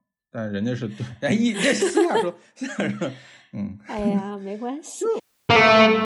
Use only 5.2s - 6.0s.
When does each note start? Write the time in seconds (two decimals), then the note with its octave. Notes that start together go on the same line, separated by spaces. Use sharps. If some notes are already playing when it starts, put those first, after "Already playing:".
5.50 A#3
5.56 A3